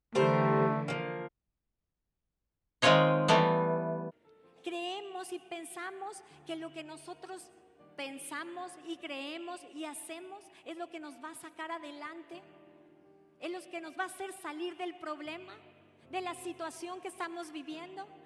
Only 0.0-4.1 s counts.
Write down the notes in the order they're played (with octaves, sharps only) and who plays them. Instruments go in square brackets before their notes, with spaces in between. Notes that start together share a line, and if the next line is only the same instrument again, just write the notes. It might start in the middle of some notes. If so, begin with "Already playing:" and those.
[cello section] D3 E3 [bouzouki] G3 A#4 C5 [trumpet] A3
[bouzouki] F3 A#3
[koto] D#3 G#3 C4 F4 C#5 D#5
E3 G3 A3 B3